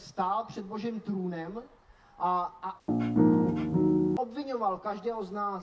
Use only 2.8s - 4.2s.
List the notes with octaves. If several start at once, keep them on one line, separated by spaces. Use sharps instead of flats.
A#1
G#2 F3 A#3
D#2
D#3 F#3